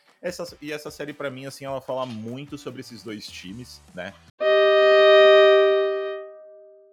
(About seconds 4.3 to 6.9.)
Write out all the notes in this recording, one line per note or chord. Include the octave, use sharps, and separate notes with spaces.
G4 D#5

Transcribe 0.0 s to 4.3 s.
Essa, e essa série para mim assim ela fala muito sobre esses dois times, né?